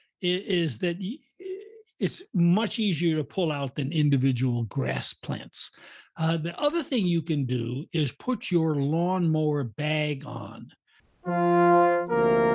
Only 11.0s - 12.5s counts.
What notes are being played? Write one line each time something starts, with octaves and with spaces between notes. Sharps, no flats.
F3 F4
D2 C3 F3 A#3 A#4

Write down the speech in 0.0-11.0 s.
is, is that it's much easier to pull out than individual grass plants. Uh, the other thing you can do is put your lawnmower bag on